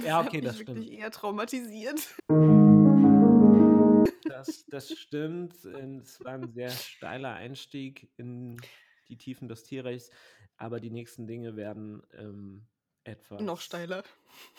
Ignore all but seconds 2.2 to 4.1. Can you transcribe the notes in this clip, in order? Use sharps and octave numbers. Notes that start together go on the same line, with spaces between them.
D#3
G#2
G#2
C#4
G#2
A#3
G#3
D#4
G#3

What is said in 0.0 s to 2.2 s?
ja, okay, hat mich das wirklich stimmt. eher traumatisiert.